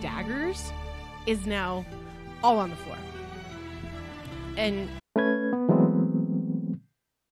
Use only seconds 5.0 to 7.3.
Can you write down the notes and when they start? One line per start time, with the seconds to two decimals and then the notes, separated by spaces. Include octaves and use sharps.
5.16 A3 C#4 B4 G#6
5.53 B3
5.69 E3 F#3 G#3 A3 B3 C4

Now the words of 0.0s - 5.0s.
daggers, is now all on the floor. And